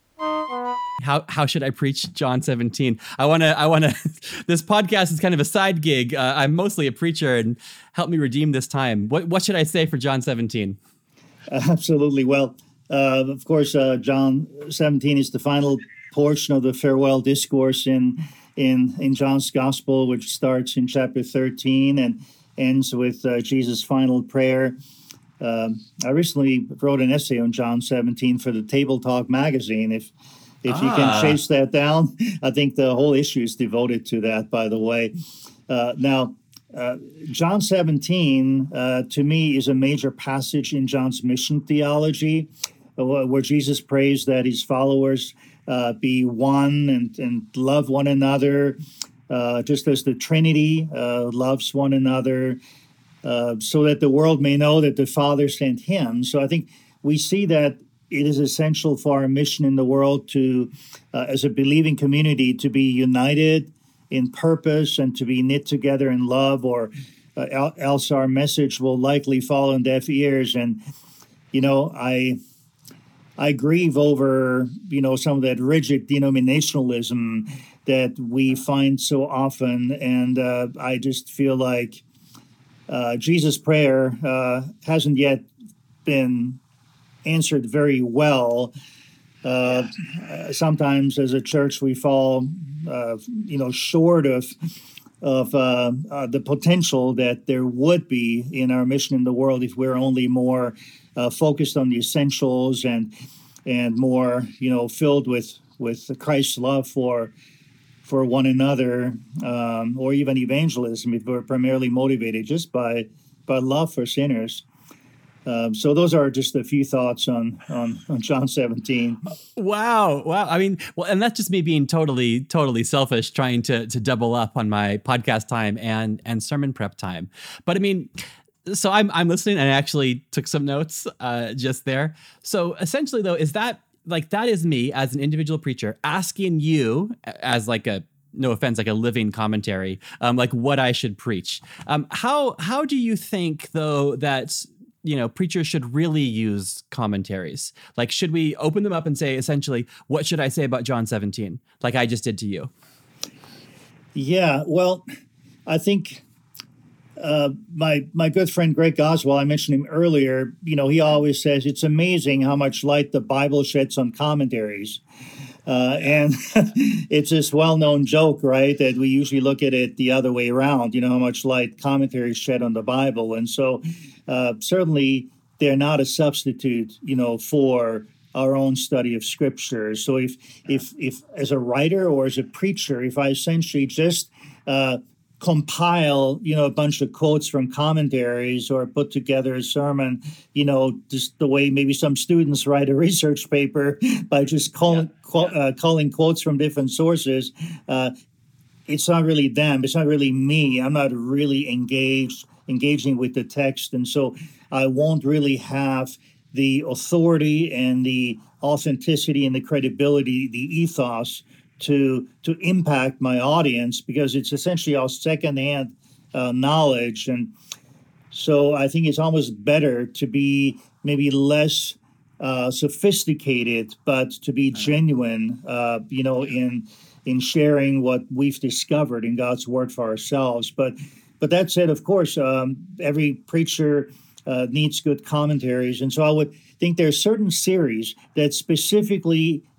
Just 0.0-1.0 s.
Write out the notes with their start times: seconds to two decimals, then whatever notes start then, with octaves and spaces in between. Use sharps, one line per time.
0.20 D#4 C6
0.50 B3
0.65 B5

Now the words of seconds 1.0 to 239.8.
How how should I preach John 17? I want to I want to this podcast is kind of a side gig. Uh, I'm mostly a preacher and help me redeem this time. What what should I say for John 17? Absolutely. Well, uh, of course uh, John 17 is the final portion of the farewell discourse in in in John's gospel which starts in chapter 13 and ends with uh, Jesus' final prayer. Um, I recently wrote an essay on John 17 for the Table Talk magazine. If if ah. you can ah. chase that down, I think the whole issue is devoted to that. By the way, uh, now uh, John 17 uh, to me is a major passage in John's mission theology, uh, where Jesus prays that his followers uh, be one and and love one another, uh, just as the Trinity loves one another. Uh, so that the world may know that the Father sent him. So I think we see that it is essential for our mission in the world to, uh, as a believing community, to be united in purpose and to be knit together in love, or uh, else our message will likely fall on deaf ears. And, you know, I. I grieve over, you know, some of that rigid denominationalism that we find so often, and uh, I just feel like uh, Jesus' prayer uh, hasn't yet been answered very well. Uh, sometimes, as a church, we fall, uh, you know, short of of uh, the potential that there would be in our mission in the world if we're only more focused on the essentials and and more, you know, filled with with Christ's love for for one another, um, or even evangelism, if we're primarily motivated just by by love for sinners. Um, so those are just a few thoughts on, on on John 17. Wow, wow. I mean, well, and that's just me being totally totally selfish, trying to to double up on my podcast time and and sermon prep time. But I mean, so I'm I'm listening and I actually took some notes uh, just there. So essentially, though, is that like that is me as an individual preacher asking you as like a no offense like a living commentary um, like what i should preach. Um, how how do you think though that you know preachers should really use commentaries? Like should we open them up and say essentially what should i say about john 17 like i just did to you? Yeah well i think uh, my my good friend Greg Goswell, I mentioned him earlier. You know, he always says it's amazing how much light the Bible sheds on commentaries. Uh, and it's this well-known joke, right? That we usually look at it the other way around. You know how much light commentaries shed on the Bible, and so uh, certainly they're not a substitute, you know, for our own study of Scripture. So if if if as a writer or as a preacher, if I essentially just uh, compile you know a bunch of quotes from commentaries or put together a sermon you know just the way maybe some students write a research paper by just calling yeah. uh, calling quotes from different sources uh, it's not really them it's not really me i'm not really engaged engaging with the text and so i won't really have the authority and the authenticity and the credibility the ethos to to impact my audience because it's essentially all secondhand uh, knowledge, and so I think it's almost better to be maybe less uh, sophisticated, but to be genuine. Uh, you know, in in sharing what we've discovered in God's Word for ourselves. But but that said, of course, um, every preacher. Uh, needs good commentaries. And so I would think there are certain series that specifically